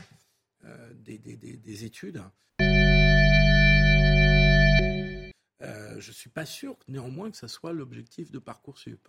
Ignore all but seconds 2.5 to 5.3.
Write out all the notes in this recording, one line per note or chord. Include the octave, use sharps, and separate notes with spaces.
F#1 D3 G3 F#4 E5